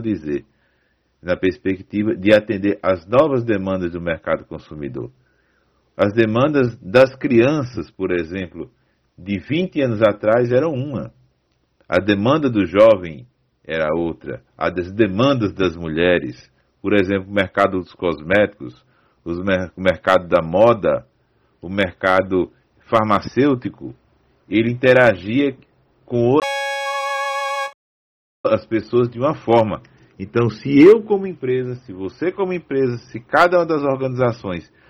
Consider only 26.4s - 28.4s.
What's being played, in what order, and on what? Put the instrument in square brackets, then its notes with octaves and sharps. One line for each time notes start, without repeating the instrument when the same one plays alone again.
[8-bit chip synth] C#5 G#5 C#6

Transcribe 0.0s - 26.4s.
dizer, na perspectiva de atender às novas demandas do mercado consumidor. As demandas das crianças, por exemplo, de 20 anos atrás era uma. A demanda do jovem era outra. As demandas das mulheres, por exemplo, o mercado dos cosméticos, o mercado da moda, o mercado farmacêutico, ele interagia com